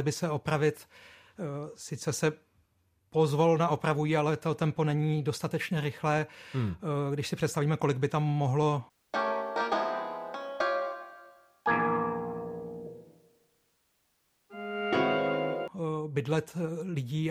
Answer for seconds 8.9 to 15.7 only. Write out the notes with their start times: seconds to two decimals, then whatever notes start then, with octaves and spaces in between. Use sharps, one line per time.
9.14 A3 C#4 G4 A#4
9.56 A#3 F4 G4 A#4
9.72 F3 G#3 B3 C4 E4
10.34 C#4
10.60 F4 G4 C#5 F5
11.66 A#1 E2 A#3 G#5
14.55 G#3 F5
14.93 D#3 B3 C4 E4 F#4 C#5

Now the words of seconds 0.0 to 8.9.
by se opravit. Sice se pozvolna opravují, ale to tempo není dostatečně rychlé. Hmm. Eh, když si představíme, kolik by tam mohlo